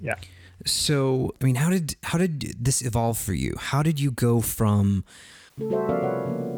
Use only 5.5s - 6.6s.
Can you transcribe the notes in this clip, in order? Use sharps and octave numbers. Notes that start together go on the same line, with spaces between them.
C#3 A3 A4
G3 F#4 A4 C5 E5
F3 B3 C#4 A#4 D5 F5
C3 B4 C#5 F#5
C#3 F3 A#3